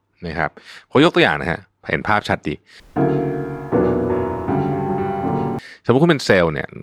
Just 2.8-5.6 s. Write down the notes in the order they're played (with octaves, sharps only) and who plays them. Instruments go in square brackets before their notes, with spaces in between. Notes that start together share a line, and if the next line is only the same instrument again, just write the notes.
[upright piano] D2 C#3 F#3 A#3 E4
[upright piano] B1 A#2 F#3 B3 D4 [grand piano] E2 E3
[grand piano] F#2 F#3
[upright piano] D2 C#3 F#3 [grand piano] G2 G3
[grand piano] G2 G3
F#3
G2 G3
[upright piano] F#1 F#2 D3 G3 [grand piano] A#2 A#3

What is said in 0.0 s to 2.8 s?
นะครับผมยกตัวอย่างนะฮะเห็นภาพชัดดี